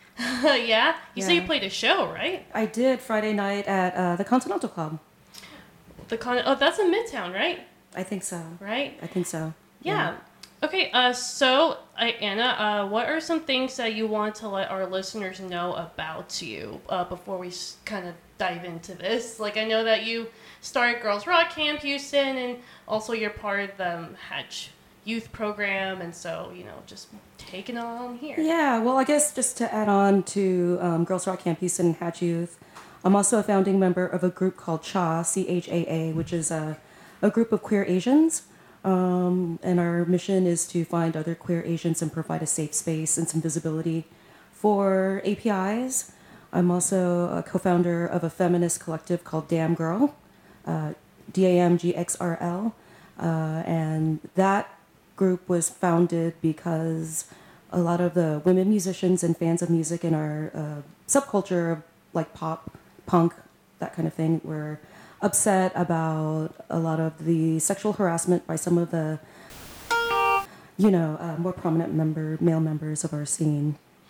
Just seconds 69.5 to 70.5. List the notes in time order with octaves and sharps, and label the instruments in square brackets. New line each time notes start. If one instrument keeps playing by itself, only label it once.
[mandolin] A#4
[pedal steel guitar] G4